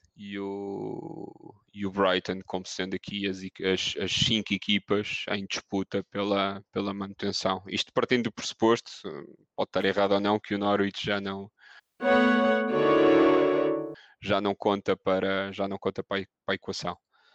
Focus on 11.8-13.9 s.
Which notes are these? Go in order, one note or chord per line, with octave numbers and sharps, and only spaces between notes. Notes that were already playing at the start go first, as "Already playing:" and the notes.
A3 B3 C#5 F#5
D3 D#3 E4 F#4 C#5 D5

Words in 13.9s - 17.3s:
já não conta para, já não conta para, a, para a equação.